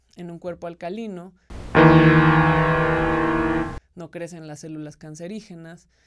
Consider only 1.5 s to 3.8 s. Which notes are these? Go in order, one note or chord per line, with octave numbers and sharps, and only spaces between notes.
D#2 D#3 E3